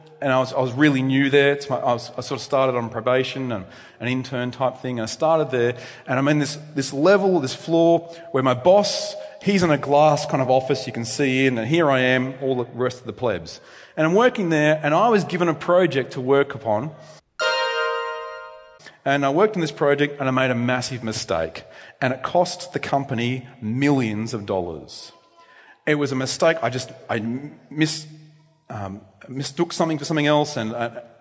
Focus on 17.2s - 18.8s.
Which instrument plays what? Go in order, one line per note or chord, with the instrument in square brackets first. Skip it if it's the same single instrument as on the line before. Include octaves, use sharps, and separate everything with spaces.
[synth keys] A#4 C5 D#5 F6